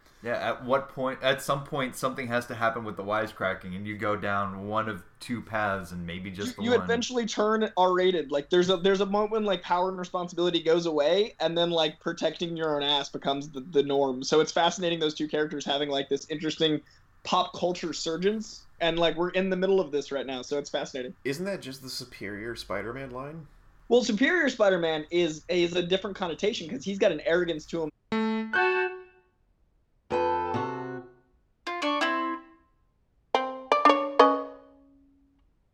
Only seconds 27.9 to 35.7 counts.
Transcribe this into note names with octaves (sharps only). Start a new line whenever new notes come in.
A3
F#4 A5 F#6 G6
F2 A4 B4 G5
C3 F#4
F4
D4 D5 C#6
C4 E4
C4
D5
D4 C#5
C#4 B4 D#5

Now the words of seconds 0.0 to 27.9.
Yeah, at what point, at some point, something has to happen with the wisecracking, and you go down one of two paths, and maybe just the you one. eventually turn R-rated. Like there's a there's a moment when like power and responsibility goes away, and then like protecting your own ass becomes the, the norm. So it's fascinating those two characters having like this interesting pop culture surgence, and like we're in the middle of this right now. So it's fascinating. Isn't that just the superior Spider-Man line? Well, Superior Spider-Man is is a different connotation because he's got an arrogance to him